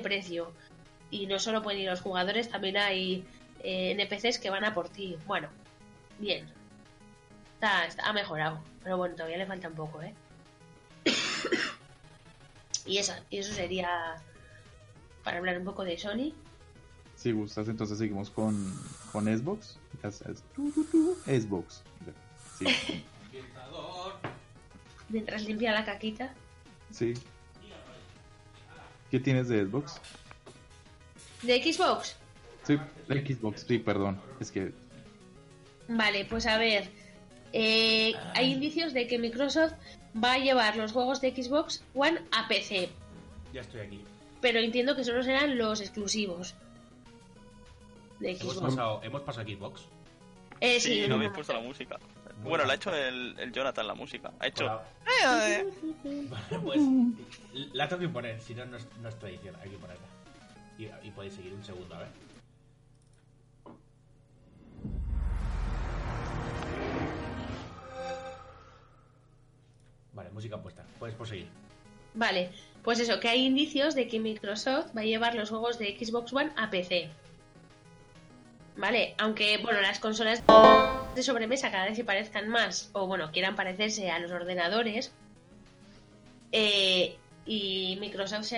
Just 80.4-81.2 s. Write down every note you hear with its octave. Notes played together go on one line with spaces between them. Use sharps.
A3
C4